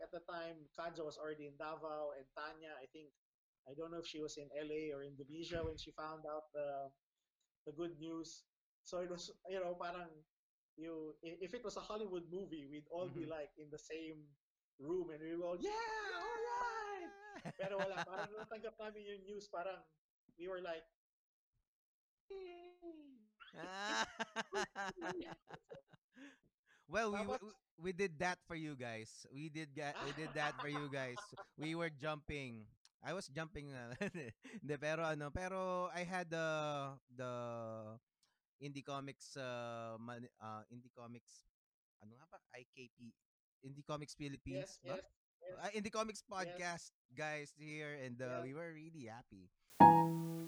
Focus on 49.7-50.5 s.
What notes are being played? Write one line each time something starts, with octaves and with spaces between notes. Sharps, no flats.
E3 G#5 A#5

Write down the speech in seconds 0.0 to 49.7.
at the time. Kajo was already in Davao, and Tanya, I think, I don't know if she was in LA or Indonesia when she found out the the good news. So it was, you know, parang you, if it was a Hollywood movie, we'd all be Mhm. like in the same room and we go, yeah, all right. Pero wala, parang natanggap namin yung news, parang we were like. well, we, we we did that for you guys. We did ga- we did that for you guys. We were jumping. I was jumping uh, Hindi, pero ano, pero I had the the Indie Comics uh, man, uh Indie Comics ano nga ba? IKP Indie Comics Philippines yes, yes, yes, Uh, Indie Comics podcast guys here and uh, we were really happy.